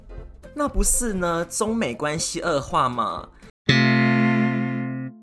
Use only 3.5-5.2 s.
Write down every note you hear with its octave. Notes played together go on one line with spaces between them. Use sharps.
C3 A3 F4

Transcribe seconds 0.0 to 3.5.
那不是呢，中美关系恶化吗？